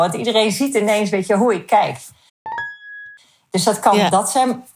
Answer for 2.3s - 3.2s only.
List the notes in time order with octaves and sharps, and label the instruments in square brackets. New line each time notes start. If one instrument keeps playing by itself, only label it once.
[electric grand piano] A5
A#5
G#6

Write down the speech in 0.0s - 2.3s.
Want iedereen ziet ineens weet je, hoe ik kijk.